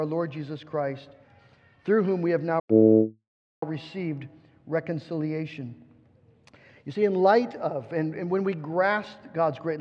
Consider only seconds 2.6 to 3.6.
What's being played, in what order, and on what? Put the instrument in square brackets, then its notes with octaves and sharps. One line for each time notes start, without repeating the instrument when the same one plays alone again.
[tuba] A2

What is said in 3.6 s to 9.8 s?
received reconciliation. You see, in light of, and, and when we grasp God's great